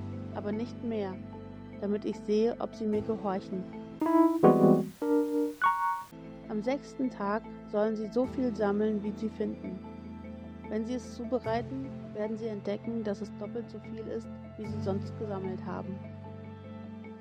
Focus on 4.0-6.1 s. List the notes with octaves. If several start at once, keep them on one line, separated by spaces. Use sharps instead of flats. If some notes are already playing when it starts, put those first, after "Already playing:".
D#4 E4
E3 G3 G#3 B3 C4 F#4
D4 A#4
A#5 C#6 F#6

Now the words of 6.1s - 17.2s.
Am sechsten Tag sollen sie so viel sammeln, wie sie finden. Wenn sie es zubereiten, werden sie entdecken, dass es doppelt so viel ist, wie sie sonst gesammelt haben.